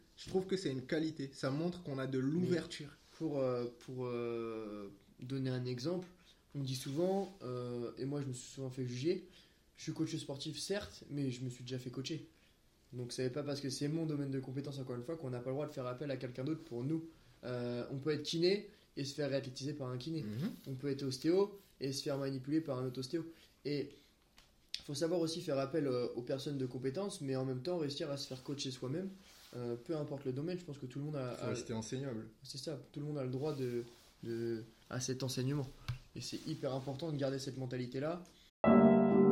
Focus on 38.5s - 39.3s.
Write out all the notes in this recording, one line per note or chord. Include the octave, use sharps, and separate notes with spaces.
G1 G2 D3 G3 A#3 E5
D3 G3 A#3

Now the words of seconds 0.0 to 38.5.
Je trouve que c'est une qualité. Ça montre qu'on a de l'ouverture. Pour, euh, pour euh, donner un exemple, on dit souvent, et moi je me suis souvent fait juger, je suis coach sportif certes, mais je me suis déjà fait coacher. Donc c'est pas parce que c'est mon domaine de compétence encore une fois qu'on n'a pas le droit de faire appel à quelqu'un d'autre pour nous. Euh, on peut être kiné et se faire réathlétiser par un kiné. Mhm. On peut être ostéo et se faire manipuler par un autre ostéo. Et il faut savoir aussi faire appel euh, aux personnes de compétences, mais en même temps réussir à se faire coacher soi-même. Euh, peu importe le domaine, je pense que tout le monde a, Faut a- rester enseignable. c'est ça, tout le monde a le droit de, de- à cet enseignement. Et c'est hyper important de garder cette mentalité-là.